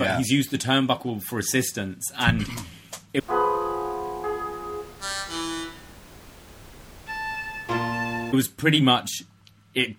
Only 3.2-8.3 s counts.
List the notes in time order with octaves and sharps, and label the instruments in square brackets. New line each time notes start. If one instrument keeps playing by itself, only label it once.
[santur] F3 B3 G#4 B4
G#4
[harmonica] G3
E3
[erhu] A5
[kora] A#2 F4 [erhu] A5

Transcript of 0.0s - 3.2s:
Yeah. he's used the turnbuckle for assistance, and it